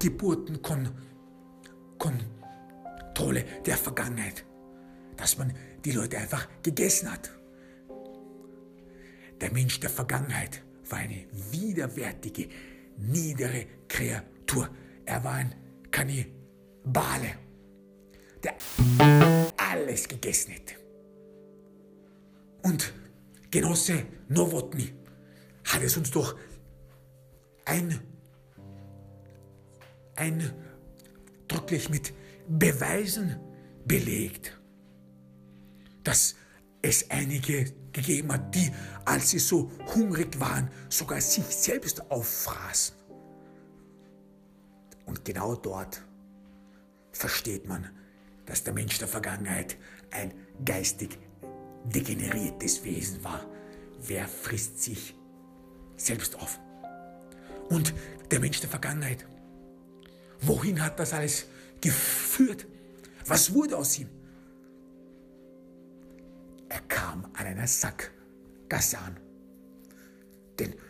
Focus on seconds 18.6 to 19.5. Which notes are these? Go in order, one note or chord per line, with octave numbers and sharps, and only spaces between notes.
B2
D3
E3